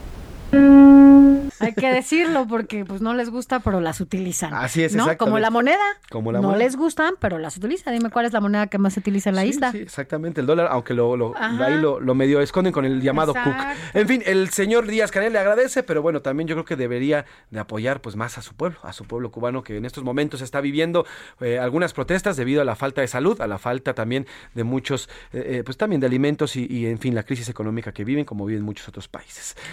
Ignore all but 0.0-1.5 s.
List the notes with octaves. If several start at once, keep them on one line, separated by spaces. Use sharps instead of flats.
C#4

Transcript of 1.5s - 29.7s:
Hay que decirlo porque pues no les gusta, pero las utilizan. Así es, ¿no? Como la moneda. Como la no moneda. les gustan, pero las utilizan. Dime cuál es la moneda que más se utiliza en la Sí, isla. Sí, exactamente, el dólar, aunque lo, lo- ahí lo, lo medio esconden con el llamado Exacto. Cook. En fin, el señor Díaz Canel le agradece, pero bueno, también yo creo que debería de apoyar pues más a su pueblo, a su pueblo cubano que en estos momentos está viviendo eh, algunas protestas debido a la falta de salud, a la falta también de muchos, eh, eh, pues también de alimentos y, y, en fin, la crisis económica que viven como viven muchos otros países.